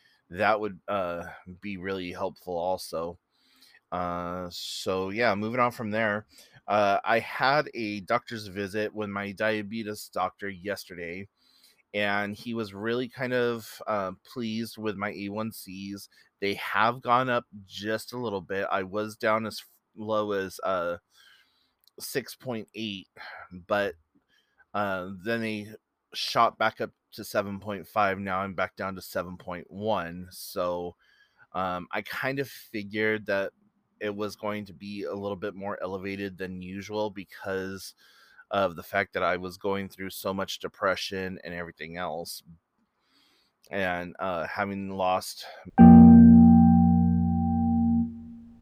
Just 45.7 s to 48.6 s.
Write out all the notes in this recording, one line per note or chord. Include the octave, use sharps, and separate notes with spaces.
F2 F3 A#3 G5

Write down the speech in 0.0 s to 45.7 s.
that would uh, be really helpful also. Uh, so yeah, moving on from there. Uh, I had a doctor's visit with my diabetes doctor yesterday, and he was really kind of uh, pleased with my A1Cs. They have gone up just a little bit. I was down as low as uh, 6.8, but uh, then they shot back up to 7.5. Now I'm back down to 7.1. So um, I kind of figured that it was going to be a little bit more elevated than usual because of the fact that I was going through so much depression and everything else. And uh, having lost